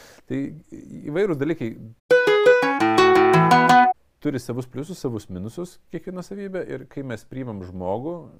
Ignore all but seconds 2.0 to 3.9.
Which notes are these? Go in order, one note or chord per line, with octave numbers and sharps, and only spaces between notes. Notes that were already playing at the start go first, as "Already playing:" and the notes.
B4
G#4
B4
C#4
A2
F#4
A2
E3
B3
B3